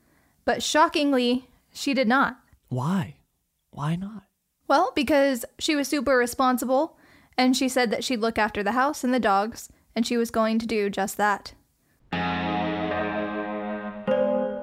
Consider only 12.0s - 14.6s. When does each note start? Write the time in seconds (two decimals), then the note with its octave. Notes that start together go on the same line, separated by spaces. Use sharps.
12.13 F2 G#2 G#5
12.91 C5 D5 D#5
14.07 G#3 B3 C5 D5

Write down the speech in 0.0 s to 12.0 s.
but shockingly, she did not. Why? Why not? Well, because she was super responsible and she said that she'd look after the house and the dogs, and she was going to do just that.